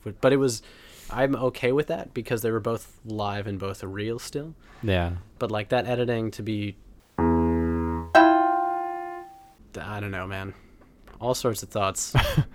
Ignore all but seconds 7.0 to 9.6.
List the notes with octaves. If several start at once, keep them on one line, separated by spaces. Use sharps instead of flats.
E2
E4 F4 E5 G5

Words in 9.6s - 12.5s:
I don't know, man. All sorts of thoughts.